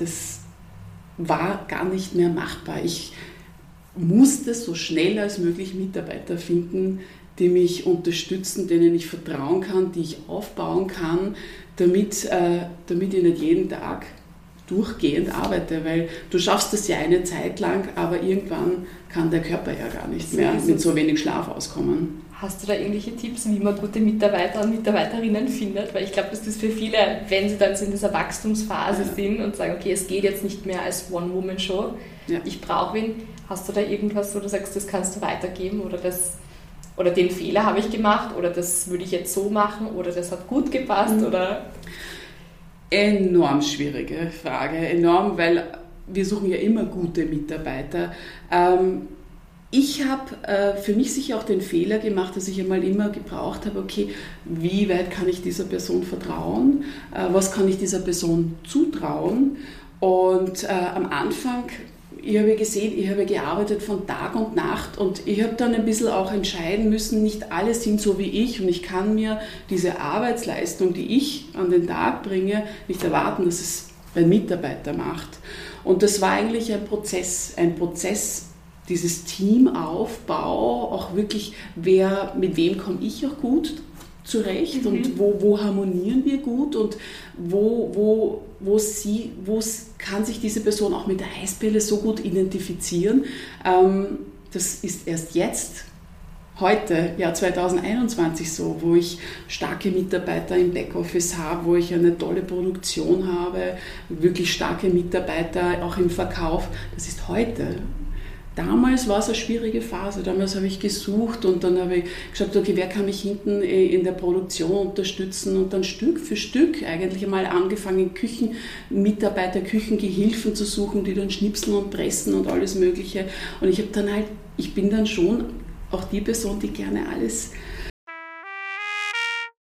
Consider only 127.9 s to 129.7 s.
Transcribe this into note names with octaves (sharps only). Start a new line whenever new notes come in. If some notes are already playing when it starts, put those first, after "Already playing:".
E4
G4
G#4
A#4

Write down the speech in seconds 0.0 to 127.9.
Das war gar nicht mehr machbar. Ich musste so schnell als möglich Mitarbeiter finden, die mich unterstützen, denen ich vertrauen kann, die ich aufbauen kann, damit, äh, damit ich nicht jeden Tag durchgehend arbeite, weil du schaffst das ja eine Zeit lang, aber irgendwann kann der Körper ja gar nicht mehr mit so wenig Schlaf auskommen. Hast du da irgendwelche Tipps, wie man gute Mitarbeiter und Mitarbeiterinnen findet? Weil ich glaube, das ist für viele, wenn sie dann so in dieser Wachstumsphase ja. sind und sagen, okay, es geht jetzt nicht mehr als One-Woman-Show, ja. ich brauche wen. Hast du da irgendwas, wo du sagst, das kannst du weitergeben oder das oder den Fehler habe ich gemacht oder das würde ich jetzt so machen oder das hat gut gepasst mhm. oder enorm schwierige Frage, enorm, weil wir suchen ja immer gute Mitarbeiter. Ähm, ich habe äh, für mich sicher auch den Fehler gemacht, dass ich einmal immer gebraucht habe, okay, wie weit kann ich dieser Person vertrauen, äh, was kann ich dieser Person zutrauen. Und äh, am Anfang ich habe gesehen, ich habe gearbeitet von Tag und Nacht und ich habe dann ein bisschen auch entscheiden müssen, nicht alle sind so wie ich und ich kann mir diese Arbeitsleistung, die ich an den Tag bringe, nicht erwarten, dass es mein Mitarbeiter macht. Und das war eigentlich ein Prozess, ein Prozess, dieses Teamaufbau, auch wirklich, wer, mit wem komme ich auch gut zurecht mhm. und wo, wo harmonieren wir gut und wo, wo, wo, sie, wo kann sich diese Person auch mit der Eisbälle so gut identifizieren. Ähm, das ist erst jetzt, heute, Jahr 2021 so, wo ich starke Mitarbeiter im Backoffice habe, wo ich eine tolle Produktion habe, wirklich starke Mitarbeiter auch im Verkauf. Das ist heute. Damals war es eine schwierige Phase. Damals habe ich gesucht und dann habe ich gesagt, okay, wer kann mich hinten äh, in der Produktion unterstützen und dann Stück für Stück eigentlich einmal angefangen, Küchenmitarbeiter, Küchengehilfen zu suchen, die dann schnipseln und pressen und alles Mögliche. Und ich habe dann halt, ich bin dann schon auch die Person, die gerne alles,